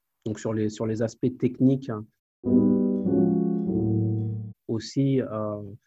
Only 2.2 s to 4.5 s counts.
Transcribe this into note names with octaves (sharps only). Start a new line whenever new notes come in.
G3 B3 D#4 F#4
F3 G#3 C#4 F#4
A2 F#3 A#3